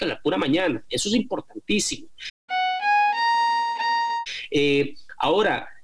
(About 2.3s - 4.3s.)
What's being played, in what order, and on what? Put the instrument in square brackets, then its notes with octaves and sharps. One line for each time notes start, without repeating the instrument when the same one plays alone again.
[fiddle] F#5
G#5
A#5
A#5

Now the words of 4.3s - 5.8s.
Eh, ahora,